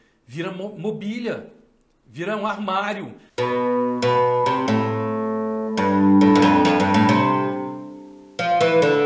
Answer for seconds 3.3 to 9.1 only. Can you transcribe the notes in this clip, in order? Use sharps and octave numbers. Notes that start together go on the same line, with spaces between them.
B2
B2
C3
A2
G2
A2
G2
F2
F2
G2
A2
C3
F3
E3
D3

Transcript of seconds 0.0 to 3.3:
vira mobília, vira um armário.